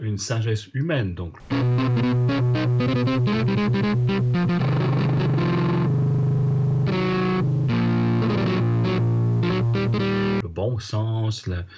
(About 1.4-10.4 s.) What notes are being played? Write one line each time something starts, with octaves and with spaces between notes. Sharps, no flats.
B2 C#4
C4
A#3
B3
C#4
D#4
B3
C4
B3
C4
G#3
A3
G3
G#3
G3
G#3
G3
F3
F3
C3 D#3 F#3
F#3
G3
F#3
F3
G3
F#3
A#2 F3
A3
G#3
G3
F#3
F#3
F3
F#3
G3
G#3
G3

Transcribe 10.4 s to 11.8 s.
le bon sens,